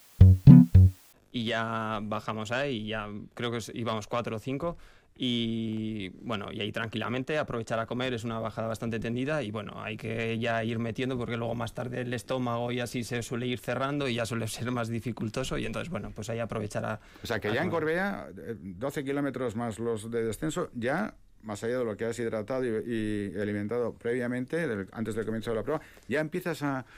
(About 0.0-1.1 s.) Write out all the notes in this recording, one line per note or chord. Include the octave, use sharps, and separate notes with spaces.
F#2
C#3 F3 B3
F#2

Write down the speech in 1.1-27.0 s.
Y ya bajamos ahí, y ya creo que íbamos cuatro o cinco. Y bueno, y ahí tranquilamente aprovechar a comer, es una bajada bastante tendida. Y bueno, hay que ya ir metiendo porque luego más tarde el estómago y así se suele ir cerrando y ya suele ser más dificultoso. Y entonces, bueno, pues ahí aprovechar a. O sea, que ya en comer. Gorbea, eh, 12 kilómetros más los de descenso, ya, más allá de lo que has hidratado y, y alimentado previamente, del- antes del comienzo de la prueba, ya empiezas a,